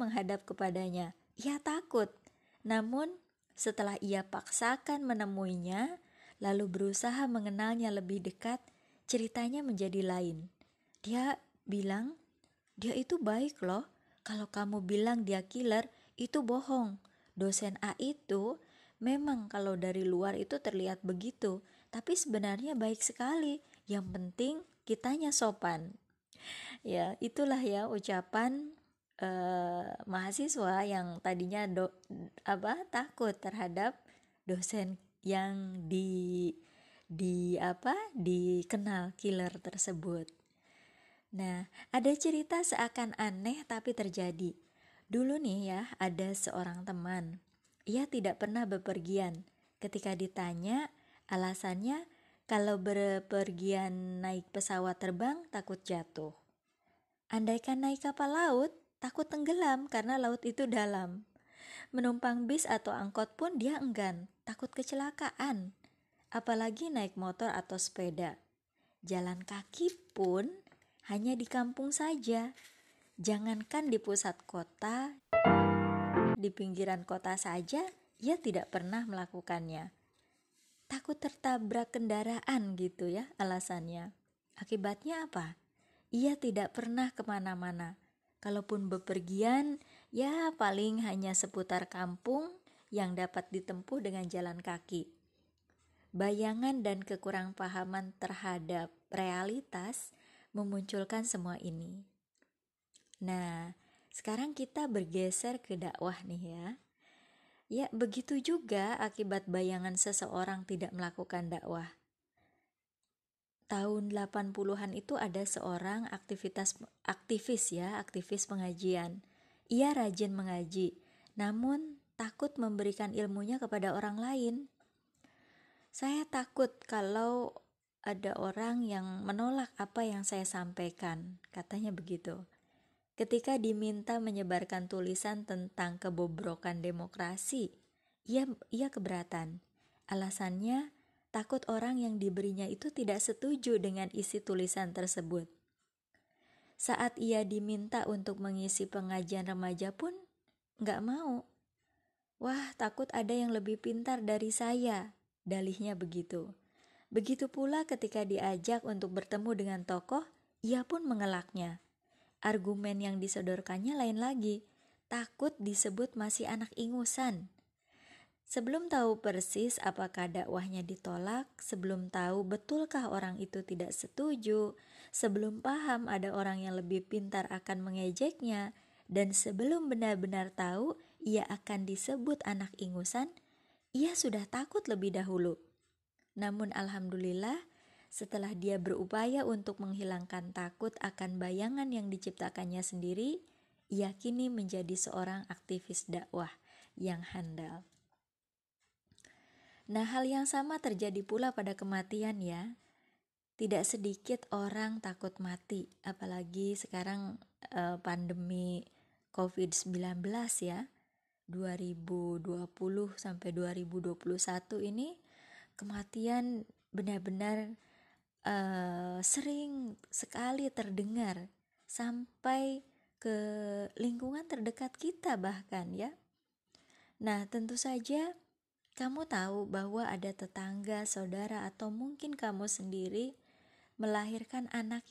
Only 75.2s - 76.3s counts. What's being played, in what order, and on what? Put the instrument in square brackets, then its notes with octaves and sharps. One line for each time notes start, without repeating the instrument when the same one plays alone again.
[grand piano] E5
G2 E3 G3 A#3 F5
C3 F3 A3